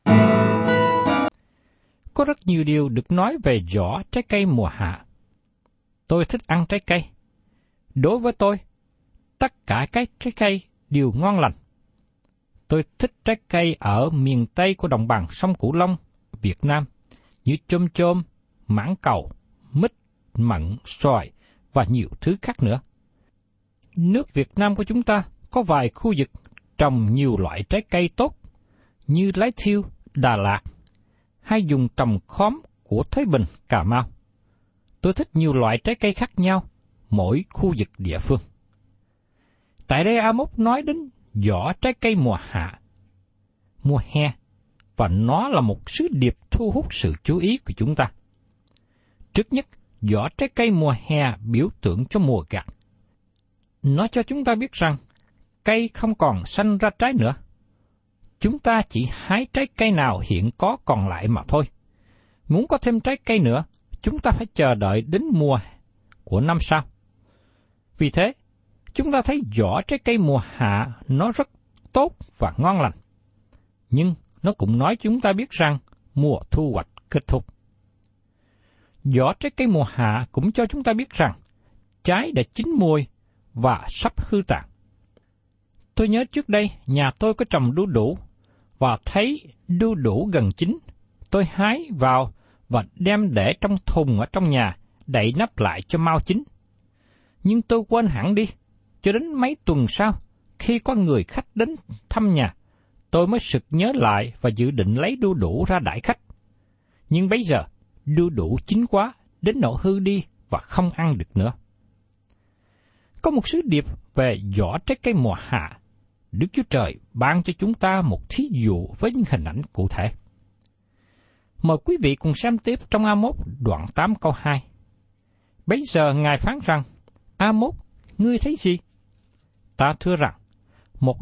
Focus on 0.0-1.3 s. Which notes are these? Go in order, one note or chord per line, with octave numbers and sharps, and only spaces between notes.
F#2 A2 E3 G3 B3
E3 B4
C#4 D#4 D5 F5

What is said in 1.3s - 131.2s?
Có rất nhiều điều được nói về giỏ trái cây mùa hạ. Tôi thích ăn trái cây. Đối với tôi, tất cả các trái cây đều ngon lành. Tôi thích trái cây ở miền Tây của đồng bằng sông Cửu Long, Việt Nam, như chôm chôm, mãng cầu, mít, mận, xoài và nhiều thứ khác nữa. Nước Việt Nam của chúng ta có vài khu vực trồng nhiều loại trái cây tốt, như lái thiêu, Đà Lạt, hay dùng trồng khóm của thái Bình, Cà Mau. Tôi thích nhiều loại trái cây khác nhau, mỗi khu vực địa phương. Tại đây Amos nói đến vỏ trái cây mùa hạ, mùa hè, và nó là một sứ điệp thu hút sự chú ý của chúng ta. Trước nhất, vỏ trái cây mùa hè biểu tượng cho mùa gặt. Nó cho chúng ta biết rằng cây không còn xanh ra trái nữa. Chúng ta chỉ hái trái cây nào hiện có còn lại mà thôi. Muốn có thêm trái cây nữa, chúng ta phải chờ đợi đến mùa của năm sau. Vì thế, chúng ta thấy vỏ trái cây mùa hạ nó rất tốt và ngon lành. Nhưng nó cũng nói chúng ta biết rằng mùa thu hoạch kết thúc. Vỏ trái cây mùa hạ cũng cho chúng ta biết rằng trái đã chín mùi và sắp hư tàn. Tôi nhớ trước đây nhà tôi có trồng đu đủ và thấy đu đủ gần chín. Tôi hái vào và đem để trong thùng ở trong nhà, đậy nắp lại cho mau chín. Nhưng tôi quên hẳn đi, cho đến mấy tuần sau, khi có người khách đến thăm nhà, tôi mới sực nhớ lại và dự định lấy đu đủ ra đãi khách. Nhưng bây giờ, đu đủ chín quá, đến nỗi hư đi và không ăn được nữa. Có một sứ điệp về vỏ trái cây mùa hạ. Đức Chúa Trời ban cho chúng ta một thí dụ với những hình ảnh cụ thể. Mời quý vị cùng xem tiếp trong A1 đoạn 8 câu 2. Bây giờ Ngài phán rằng, A1, ngươi thấy gì? Ta thưa rằng, một